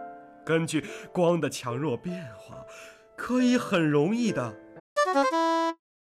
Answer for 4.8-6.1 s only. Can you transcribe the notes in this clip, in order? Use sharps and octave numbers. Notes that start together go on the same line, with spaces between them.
D5
F#4
C#4
C5
E4